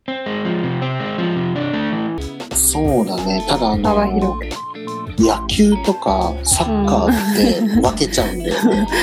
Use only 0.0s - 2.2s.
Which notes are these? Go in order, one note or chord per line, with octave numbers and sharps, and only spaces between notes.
C4
G#3
F3
C3
C4
G#3
F3
C3
D4
A3
E3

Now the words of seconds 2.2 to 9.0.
そうだねただあ幅の。野球とかサッカーって分けちゃうんだよね、